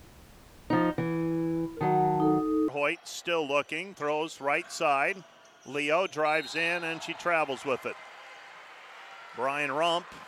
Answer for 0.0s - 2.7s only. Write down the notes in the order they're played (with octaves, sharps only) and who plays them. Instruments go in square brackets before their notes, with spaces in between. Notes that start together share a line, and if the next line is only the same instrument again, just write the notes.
[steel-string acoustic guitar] F3 D#4
E3
[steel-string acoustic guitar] D#3 F#3 [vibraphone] A5
[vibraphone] D#4 A4